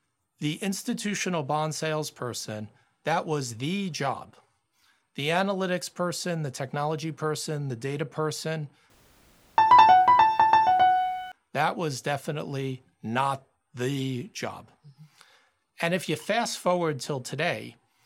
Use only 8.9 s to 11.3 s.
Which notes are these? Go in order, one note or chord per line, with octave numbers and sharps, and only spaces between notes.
A5
B5
A5
F#5
B5
A5
A5
A5
F#5
F#5